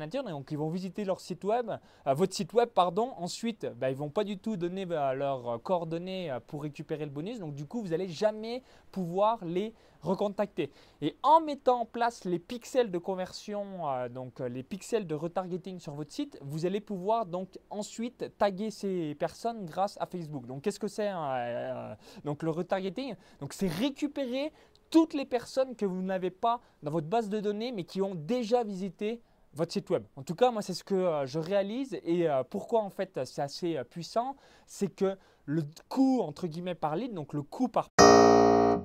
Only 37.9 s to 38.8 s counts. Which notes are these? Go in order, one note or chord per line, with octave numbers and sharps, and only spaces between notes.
A#1 D#5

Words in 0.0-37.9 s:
nature. Donc ils vont visiter leur site web, euh, votre site web, pardon. Ensuite, bah, ils ne vont pas du tout donner leurs coordonnées pour récupérer le bonus. Donc du coup, vous n'allez jamais pouvoir les recontacter. Et en mettant en place les pixels de conversion, donc les pixels de retargeting sur votre site, vous allez pouvoir donc ensuite taguer ces personnes grâce à Facebook. Donc qu'est-ce que c'est hein, euh, Donc le retargeting, donc c'est récupérer toutes les personnes que vous n'avez pas dans votre base de données mais qui ont déjà visité votre site web. En tout cas, moi, c'est ce que euh, je réalise et euh, pourquoi en fait c'est assez puissant, c'est que le coût entre guillemets par lead, donc le coût par